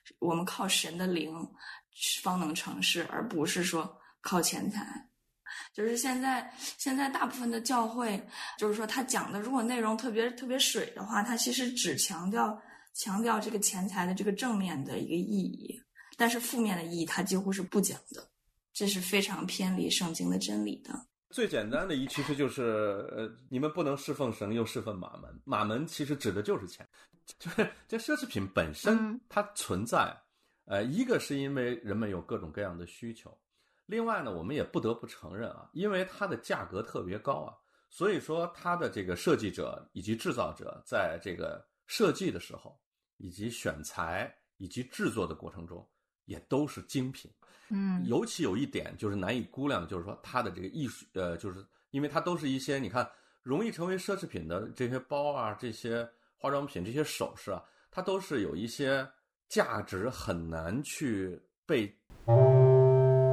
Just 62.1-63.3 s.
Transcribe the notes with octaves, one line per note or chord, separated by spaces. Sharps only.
A#2
C3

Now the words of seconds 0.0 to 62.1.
我们靠神的灵方能成事，而不是说靠钱财。就是现在，现在大部分的教会，就是说他讲的，如果内容特别特别水的话，他其实只强调强调这个钱财的这个正面的一个意义，但是负面的意义他几乎是不讲的，这是非常偏离圣经的真理的。最简单的一其实就是，呃，你们不能侍奉神又侍奉马门，马门其实指的就是钱，就是这奢侈品本身它存在，呃，一个是因为人们有各种各样的需求。另外呢，我们也不得不承认啊，因为它的价格特别高啊，所以说它的这个设计者以及制造者在这个设计的时候，以及选材以及制作的过程中，也都是精品。嗯，尤其有一点就是难以估量，就是说它的这个艺术，呃，就是因为它都是一些你看容易成为奢侈品的这些包啊、这些化妆品、这些首饰啊，它都是有一些价值很难去被